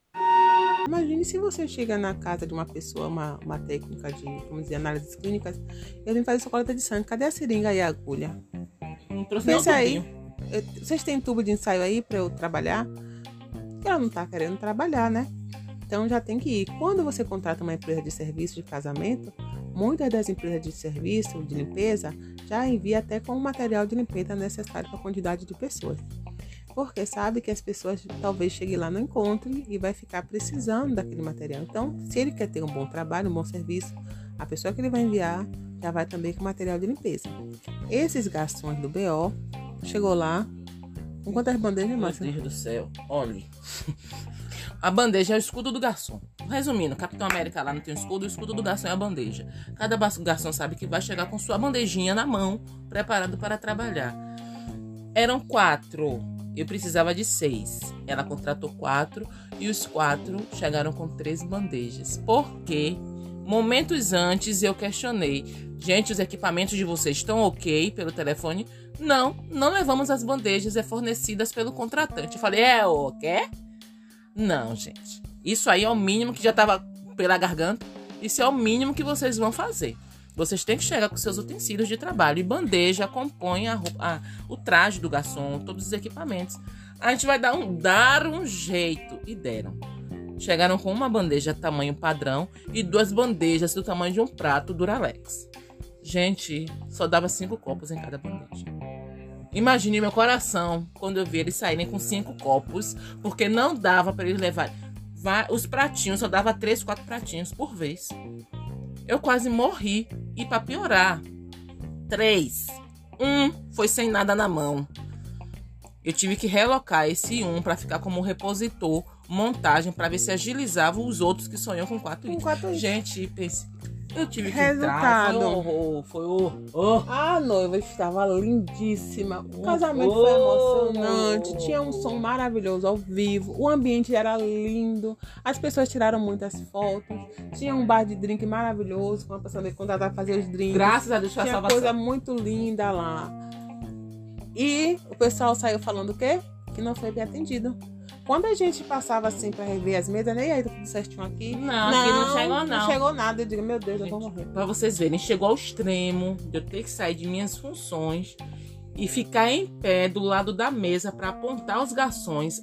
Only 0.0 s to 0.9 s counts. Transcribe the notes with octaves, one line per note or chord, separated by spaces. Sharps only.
F#4 A#5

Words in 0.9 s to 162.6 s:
Imagine se você chega na casa de uma pessoa, uma, uma técnica de, vamos dizer, análises clínicas, ele vem fazer sua coleta de sangue. Cadê a seringa e a agulha? Não trouxe Pensa aí. tubinho. Eu- Vocês têm tubo de ensaio aí para eu trabalhar? Ela não tá querendo trabalhar, né? Então já tem que ir. Quando você contrata uma empresa de serviço de casamento, muitas das empresas de serviço de limpeza já envia até com o material de limpeza necessário para a quantidade de pessoas. Porque sabe que as pessoas talvez cheguem lá não encontrem e vai ficar precisando daquele material. Então, se ele quer ter um bom trabalho, um bom serviço, a pessoa que ele vai enviar já vai também com material de limpeza. Esses garçons do BO chegou lá com quantas bandejas, Meu Márcia? Deus do céu. Olhe. A bandeja é o escudo do garçom. Resumindo, Capitão América lá não tem o escudo, o escudo do garçom é a bandeja. Cada garçom sabe que vai chegar com sua bandejinha na mão, preparado para trabalhar. Eram quatro. Eu precisava de seis. Ela contratou quatro e os quatro chegaram com três bandejas. Por quê? Momentos antes eu questionei. Gente, os equipamentos de vocês estão ok pelo telefone? Não, não levamos as bandejas é fornecidas pelo contratante. Eu falei, é o quê? Não, gente. Isso aí é o mínimo que já tava pela garganta. Isso é o mínimo que vocês vão fazer. Vocês têm que chegar com seus utensílios de trabalho. E bandeja compõe a a- o traje do garçom, todos os equipamentos. A gente vai dar um, dar um jeito. E deram. Chegaram com uma bandeja tamanho padrão e duas bandejas do tamanho de um prato Duralex. Gente, só dava cinco copos em cada bandeja. Imagine meu coração quando eu vi eles saírem com cinco copos, porque não dava para eles levarem. Va- Os pratinhos só dava três, quatro pratinhos por vez. Eu quase morri. E para piorar, três. Um foi sem nada na mão. Eu tive que relocar esse um para ficar como repositor, montagem, para ver se agilizava os outros que sonham com quatro Com itens. quatro itens. Gente, pense, eu tive que Resultado. entrar. Foi horror, foi horror. A noiva estava lindíssima. O Um casamento foi emocionante. Tinha um som maravilhoso ao vivo. O ambiente era lindo. As pessoas tiraram muitas fotos. Tinha um bar de drink maravilhoso. Com a pessoa que contratar fazer os drinks. Graças a Deus foi a Tinha salvação. coisa muito linda lá. E o pessoal saiu falando o quê? Que não foi bem atendido. Quando a gente passava assim pra rever as mesas, nem aí tá tudo certinho aqui. Não, aqui não chegou, não. Não chegou nada. Eu digo, meu Deus, eu vou Gente, morrer. Pra vocês verem, chegou ao extremo de eu ter que sair de minhas funções e ficar em pé do lado da mesa para apontar os garçons.